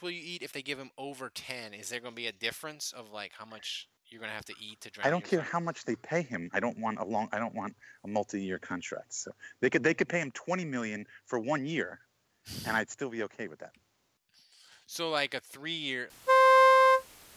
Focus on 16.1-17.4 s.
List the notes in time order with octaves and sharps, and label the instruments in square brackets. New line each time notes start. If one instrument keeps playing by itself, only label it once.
[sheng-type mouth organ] C5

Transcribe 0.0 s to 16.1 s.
will you eat? If they give him over ten, is there going to be a difference of like how much you're going to have to eat to drink. I don't your care how much they pay him. I don't want a long. I don't want a multi-year contract. So they could they could pay him twenty million for one year, and I'd still be okay with that. So like a three year,